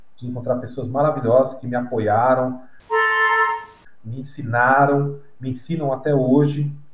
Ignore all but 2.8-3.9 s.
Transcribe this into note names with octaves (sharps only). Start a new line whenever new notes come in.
A4 A#5 C6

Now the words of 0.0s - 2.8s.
de encontrar pessoas maravilhosas que me apoiaram,